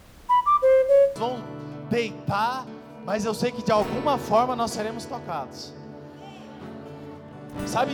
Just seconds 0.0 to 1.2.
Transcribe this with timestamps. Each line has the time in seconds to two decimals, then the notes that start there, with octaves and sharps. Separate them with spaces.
0.29 B5
0.46 D6
0.62 C5
0.88 C#5